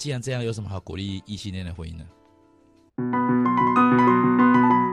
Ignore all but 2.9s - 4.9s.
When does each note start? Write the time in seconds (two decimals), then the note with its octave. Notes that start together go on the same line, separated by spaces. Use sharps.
2.98 B2
3.13 B3 B5
3.29 B2
3.45 F#3 C6
3.57 B2 B5
3.67 C6
3.76 B3 D#6
3.91 B2
3.99 B5
4.07 F#3 C6
4.23 B2
4.39 B3 C6
4.54 B2 B5
4.63 A5
4.70 F#3 B5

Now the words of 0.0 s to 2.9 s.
既然这样，有什么好鼓励异性恋的婚姻呢？